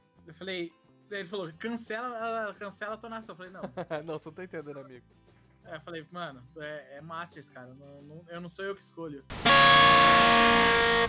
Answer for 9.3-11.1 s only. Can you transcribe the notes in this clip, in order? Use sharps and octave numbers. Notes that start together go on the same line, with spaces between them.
A#3 C#5